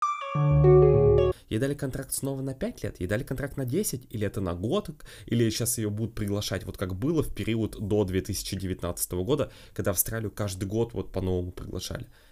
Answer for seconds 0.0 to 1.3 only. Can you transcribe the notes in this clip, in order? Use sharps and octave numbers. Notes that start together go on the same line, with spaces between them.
D6
C#5
D3
C#2
F#4
G#4
A2
C#2
C#5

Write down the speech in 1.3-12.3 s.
Ей дали контракт снова на 5 лет, ей дали контракт на 10, или это на год, или сейчас ее будут приглашать, вот как было в период до 2019 года, когда Австралию каждый год вот по-новому приглашали.